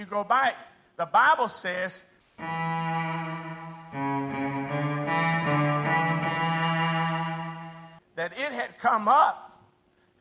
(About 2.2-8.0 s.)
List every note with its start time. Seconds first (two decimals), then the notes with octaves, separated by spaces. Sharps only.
2.40 E3
3.92 C#3
4.30 C#3
4.68 D3
5.06 E3
5.44 D3
5.83 E3
6.21 E3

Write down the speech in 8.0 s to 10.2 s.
that it had come up.